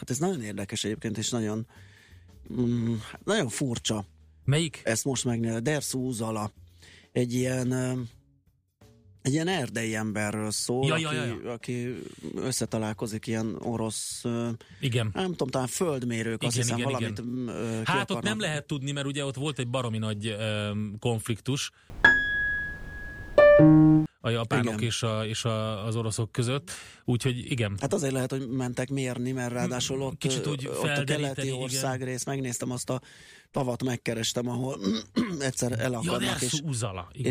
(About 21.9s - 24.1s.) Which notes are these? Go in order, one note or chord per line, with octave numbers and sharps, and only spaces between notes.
G#6
D5
D#3